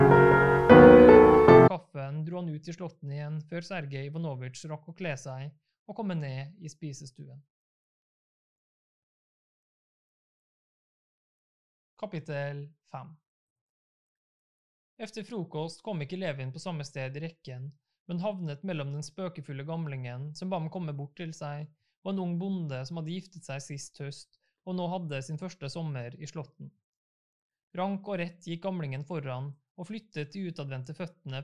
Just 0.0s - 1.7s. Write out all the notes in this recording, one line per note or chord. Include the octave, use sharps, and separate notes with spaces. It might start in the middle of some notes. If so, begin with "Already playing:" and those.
Already playing: D2 C#3 F#3
A#4
A#4
D#2 D#3 F#3 B3 B4
A4
C3 F3 A4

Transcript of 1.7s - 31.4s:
kaffen, dro han ut i slåtten igjen før Sergej Ivanovitsj rakk å kle seg og komme ned i spisestuen. Kapittel 5 Efter frokost kom ikke Levin på samme sted i rekken, men havnet mellom den spøkefulle gamlingen som ba ham komme bort til seg, og en ung bonde som hadde giftet seg sist høst og nå hadde sin første sommer i slåtten. Rank og rett gikk gamlingen foran og flyttet de utadvendte føttene